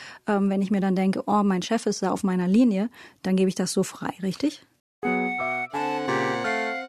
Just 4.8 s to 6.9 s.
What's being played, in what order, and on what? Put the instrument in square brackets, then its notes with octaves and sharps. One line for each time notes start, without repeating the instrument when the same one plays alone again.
[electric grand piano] F#3 B3 G#4 [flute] F#5
[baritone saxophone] B2 [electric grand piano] E5 D6 E6
[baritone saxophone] D3 [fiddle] C4 F#5 [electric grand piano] G#5 [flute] A5
[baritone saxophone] A#2 [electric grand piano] C#3 [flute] G4
[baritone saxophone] A3 [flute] F5 [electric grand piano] F6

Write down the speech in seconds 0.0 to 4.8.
Ähm, wenn ich mir dann denke, oh, mein Chef ist da auf meiner Linie, dann gebe ich das so frei, richtig?